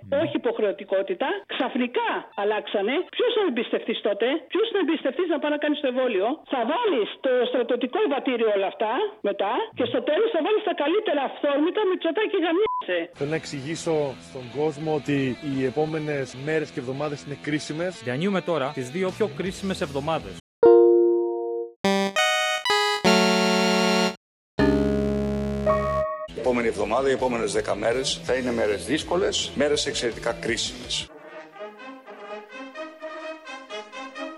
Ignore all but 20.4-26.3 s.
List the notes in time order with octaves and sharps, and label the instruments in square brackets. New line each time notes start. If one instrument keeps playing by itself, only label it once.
[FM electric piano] F4 A#4
[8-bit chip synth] G3
D#5 F#5
G#4 B5
F#3 A3 F6
[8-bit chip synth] C#2 [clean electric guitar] G#3 [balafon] C#4 D4 G4
[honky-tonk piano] D#5 C#6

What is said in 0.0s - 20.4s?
Όχι υποχρεωτικότητα. Ξαφνικά αλλάξανε. Ποιος θα εμπιστευτείς τότε, Ποιος θα εμπιστευτείς να πάει να κάνει το εμβόλιο; Θα βάλεις το στρατιωτικό ευατήριο όλα αυτά μετά και στο τέλος θα βάλεις τα καλύτερα αυθόρμητα Μητσοτάκι γαμιάσαι. Θέλω να εξηγήσω στον κόσμο ότι οι επόμενες μέρες και εβδομάδες είναι κρίσιμες. Διανύουμε τώρα τις δύο πιο κρίσιμες εβδομάδες.